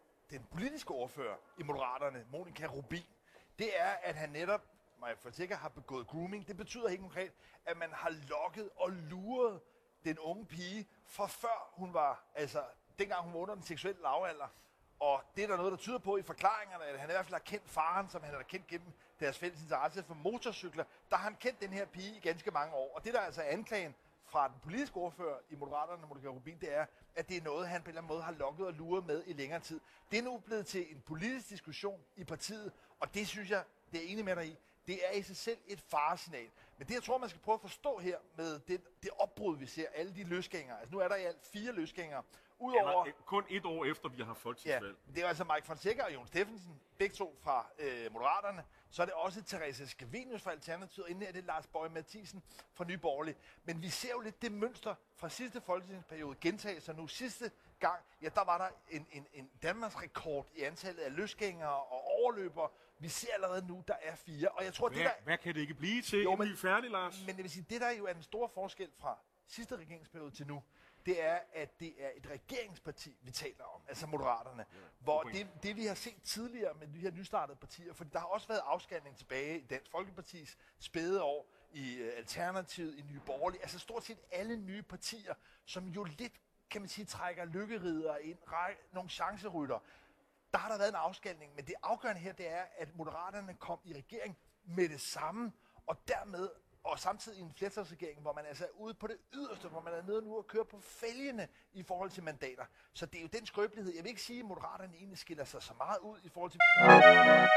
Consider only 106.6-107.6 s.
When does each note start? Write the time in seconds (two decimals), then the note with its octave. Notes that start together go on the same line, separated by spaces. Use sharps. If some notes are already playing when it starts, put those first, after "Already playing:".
Already playing: F5
106.77 D#3 F#3 B3
106.88 G#5
106.99 F2 D#5 F#5
107.22 D#3 F#3 B3